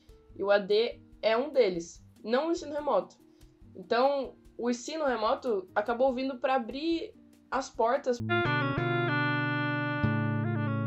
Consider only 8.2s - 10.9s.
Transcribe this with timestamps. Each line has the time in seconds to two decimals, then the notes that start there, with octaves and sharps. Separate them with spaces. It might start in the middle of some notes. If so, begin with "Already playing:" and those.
Already playing: A2
8.30 F4
8.45 B2 D3 D4
8.61 C#4
8.77 B2 D3 F4
9.09 D4
10.03 A2 C#3
10.44 F4
10.55 D4
10.67 C#4